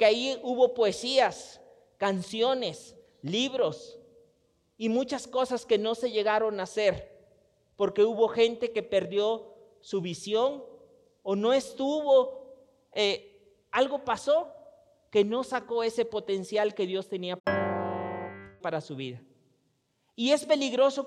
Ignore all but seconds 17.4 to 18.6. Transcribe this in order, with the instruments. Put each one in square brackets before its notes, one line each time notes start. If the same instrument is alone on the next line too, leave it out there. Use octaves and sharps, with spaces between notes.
[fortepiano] G2 [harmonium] A#2 F3 F#3 [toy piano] D5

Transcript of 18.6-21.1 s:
para su vida. Y es peligroso